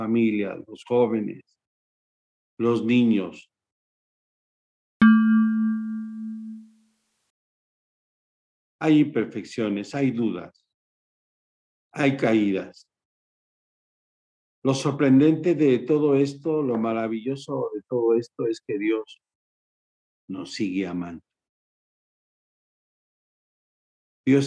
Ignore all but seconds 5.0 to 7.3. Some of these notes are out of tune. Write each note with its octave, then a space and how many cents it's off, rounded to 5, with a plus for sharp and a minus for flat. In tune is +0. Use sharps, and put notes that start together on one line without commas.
A3 +0